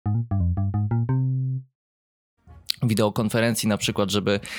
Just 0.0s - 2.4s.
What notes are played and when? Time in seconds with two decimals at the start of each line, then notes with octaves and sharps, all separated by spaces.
0.06 G#2
0.15 A#2
0.31 G2
0.40 F2
0.57 G2
0.74 G#2
0.91 A#2
1.09 C3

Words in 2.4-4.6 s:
wideokonferencji na przykład, żeby